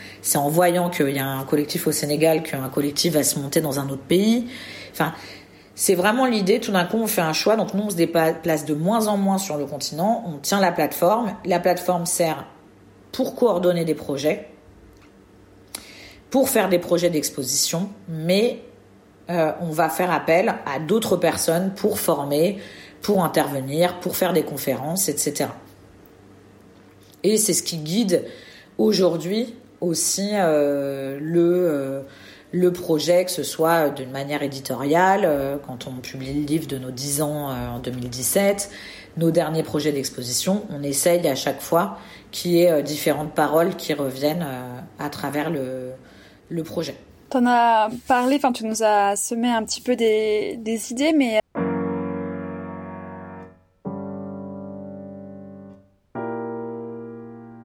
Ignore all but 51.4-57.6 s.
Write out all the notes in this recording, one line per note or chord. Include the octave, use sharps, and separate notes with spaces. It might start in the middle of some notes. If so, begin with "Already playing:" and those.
F#2 E3 A#3 C#4 E4
G2 D3 G3 C#4
A#2 A#3 E4 G4 A#4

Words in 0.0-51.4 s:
C'est en voyant qu'il y a un collectif au Sénégal qu'un collectif va se monter dans un autre pays. Enfin, c'est vraiment l'idée. Tout d'un coup, on fait un choix. Donc nous, on se déplace de moins en moins sur le continent. On tient la plateforme. La plateforme sert pour coordonner des projets, pour faire des projets d'exposition, mais euh, on va faire appel à d'autres personnes pour former, pour intervenir, pour faire des conférences, etc. Et c'est ce qui guide aujourd'hui aussi euh, le, euh, le projet, que ce soit d'une manière éditoriale, euh, quand on publie le livre de nos 10 ans en 2017, nos derniers projets d'exposition, on essaye à chaque fois qu'il y ait différentes paroles qui reviennent à travers le, le projet. T'en as parlé, enfin tu nous as semé un petit peu des, des idées, mais